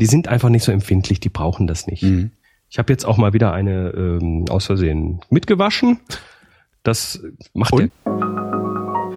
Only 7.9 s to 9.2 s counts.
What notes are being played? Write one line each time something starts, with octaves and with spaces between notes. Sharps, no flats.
G#2 F#3 C#5
D#6
D#6
G#2 F#3 D#6
C#6
D#6
C#6
A#5
F#3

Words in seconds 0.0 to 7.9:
Die sind einfach nicht so empfindlich, die brauchen das nicht. Ich habe jetzt auch mal wieder eine ähm, aus Versehen mitgewaschen. Das macht ja Und?